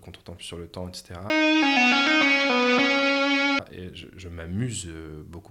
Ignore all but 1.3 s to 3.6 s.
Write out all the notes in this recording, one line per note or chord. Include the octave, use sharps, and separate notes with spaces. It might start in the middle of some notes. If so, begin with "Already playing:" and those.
Already playing: D#4
C#4
B3
C#4
D#4
C#4
B3
C#4